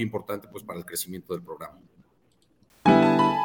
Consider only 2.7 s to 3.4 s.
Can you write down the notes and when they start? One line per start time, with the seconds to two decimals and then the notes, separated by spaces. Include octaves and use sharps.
2.85 D3 G3 B3 E4 G#5
3.02 A5
3.19 B5